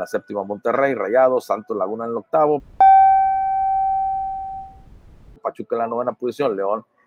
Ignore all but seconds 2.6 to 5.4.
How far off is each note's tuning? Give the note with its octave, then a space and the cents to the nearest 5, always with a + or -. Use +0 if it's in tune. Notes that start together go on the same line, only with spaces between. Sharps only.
G5 -25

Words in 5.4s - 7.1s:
Pachuca en la novena posición. León